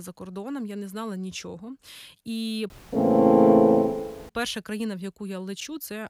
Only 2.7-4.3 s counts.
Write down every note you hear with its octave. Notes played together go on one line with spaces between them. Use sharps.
A2 C#3 E3 A3 A#3 C4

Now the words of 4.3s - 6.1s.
перша країна, в яку я лечу, це